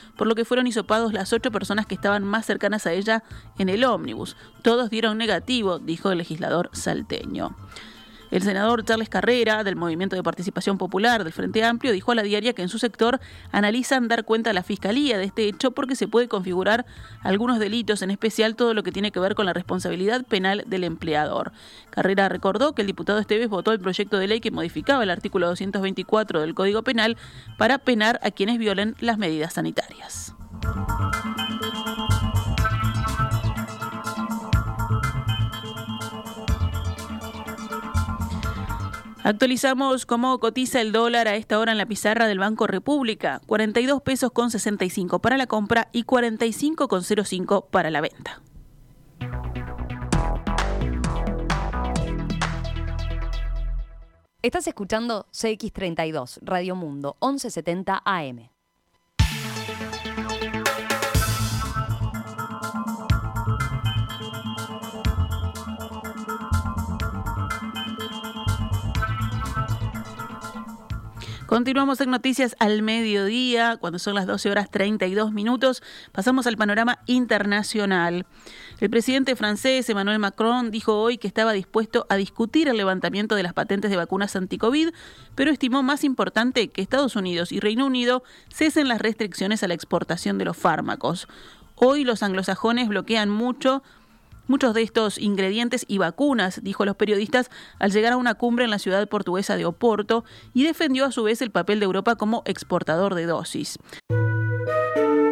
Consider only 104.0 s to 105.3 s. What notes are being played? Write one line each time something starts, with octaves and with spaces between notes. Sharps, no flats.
A2 B4
B4 D#5
D4 A4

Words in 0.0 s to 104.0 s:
por lo que fueron hisopados las ocho personas que estaban más cercanas a ella en el ómnibus. Todos dieron negativo, dijo el legislador salteño. El senador Charles Carrera, del Movimiento de Participación Popular del Frente Amplio, dijo a la diaria que en su sector analizan dar cuenta a la Fiscalía de este hecho porque se puede configurar algunos delitos, en especial todo lo que tiene que ver con la responsabilidad penal del empleador. Carrera recordó que el diputado Esteves votó el proyecto de ley que modificaba el artículo 224 del Código Penal para penar a quienes violen las medidas sanitarias. Actualizamos cómo cotiza el dólar a esta hora en la pizarra del Banco República. 42 pesos con 65 para la compra y 45 con 05 para la venta. Estás escuchando CX32, Radio Mundo, 1170 AM. Continuamos en Noticias al mediodía, cuando son las 12 horas 32 minutos. Pasamos al panorama internacional. El presidente francés Emmanuel Macron dijo hoy que estaba dispuesto a discutir el levantamiento de las patentes de vacunas anti-COVID, pero estimó más importante que Estados Unidos y Reino Unido cesen las restricciones a la exportación de los fármacos. Hoy los anglosajones bloquean mucho muchos de estos ingredientes y vacunas, dijo a los periodistas al llegar a una cumbre en la ciudad portuguesa de Oporto y defendió a su vez el papel de Europa como exportador de dosis.